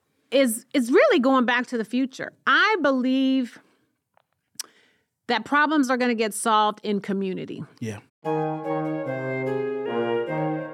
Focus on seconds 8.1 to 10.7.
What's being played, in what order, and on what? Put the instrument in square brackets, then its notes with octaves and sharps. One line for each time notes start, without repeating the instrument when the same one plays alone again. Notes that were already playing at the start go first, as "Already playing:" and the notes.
[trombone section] D#3 [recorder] G#5
[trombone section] D#3 [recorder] C#5
[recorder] C#5
[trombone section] C3 [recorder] C5
[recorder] G#4
[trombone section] A#2 [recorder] A#4
[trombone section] D#3 [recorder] C5
[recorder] C#5
C5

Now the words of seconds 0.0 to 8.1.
is is really going back to the future. I believe that problems are going to get solved in community. Yeah.